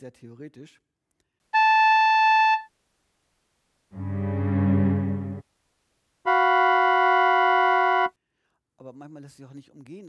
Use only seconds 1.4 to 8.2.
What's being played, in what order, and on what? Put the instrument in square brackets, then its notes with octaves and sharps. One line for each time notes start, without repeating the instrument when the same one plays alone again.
[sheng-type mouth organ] A5
[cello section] G2 C#3 G3
[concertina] F#4 F5 B5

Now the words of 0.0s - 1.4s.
sehr theoretisch